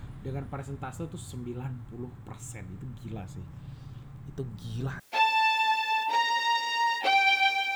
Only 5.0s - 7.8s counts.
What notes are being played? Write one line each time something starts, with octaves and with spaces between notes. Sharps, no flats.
A5
A#5
G5